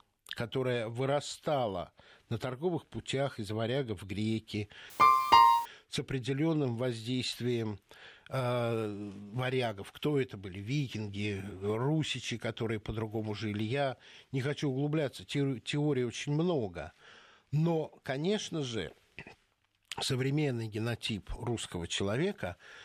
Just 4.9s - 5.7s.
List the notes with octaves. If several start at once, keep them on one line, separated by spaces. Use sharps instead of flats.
C6 D6
A#5 C6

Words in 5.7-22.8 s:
с определенным воздействием э, варягов. Кто это были? Викинги, русичи, которые по-другому жили. Я не хочу углубляться, теорий очень много. Но, конечно же, современный генотип русского человека–